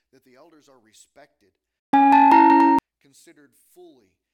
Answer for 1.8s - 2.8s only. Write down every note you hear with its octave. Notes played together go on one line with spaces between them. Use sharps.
C#4 G#5
C#4 A5
E4 A#5
C#4 A#5
A#5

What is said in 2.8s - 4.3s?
considered fully,